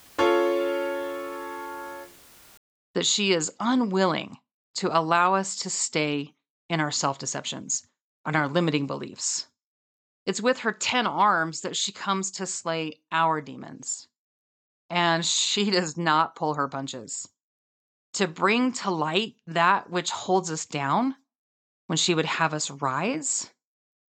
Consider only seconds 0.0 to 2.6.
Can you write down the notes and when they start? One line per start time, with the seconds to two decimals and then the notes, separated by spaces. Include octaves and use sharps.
0.18 C#4 F4 A4 C#5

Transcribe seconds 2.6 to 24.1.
that she is unwilling to allow us to stay in our self deceptions and our limiting beliefs. It's with her 10 arms that she comes to slay our demons. And she does not pull her punches to bring to light that which holds us down when she would have us rise